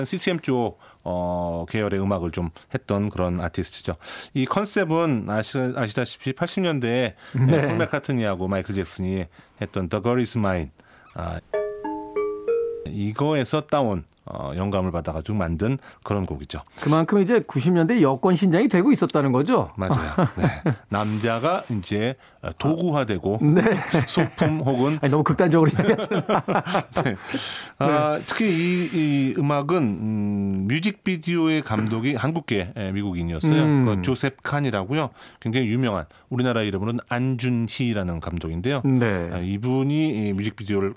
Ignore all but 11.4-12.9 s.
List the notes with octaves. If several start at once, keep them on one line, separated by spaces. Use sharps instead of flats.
G#4 D#5
D#4
G#4
A#4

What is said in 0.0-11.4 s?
CCM 쪽 어, 계열의 음악을 좀 했던 그런 아티스트죠. 이 컨셉은 아시, 아시다시피 80년대에 네. 폴 맥카트니하고 마이클 잭슨이 했던 The Girl Is Mine 아,